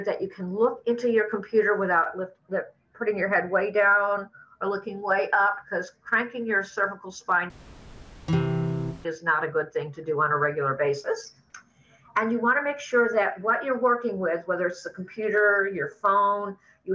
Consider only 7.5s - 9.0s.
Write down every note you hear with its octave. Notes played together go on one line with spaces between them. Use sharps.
C3 E3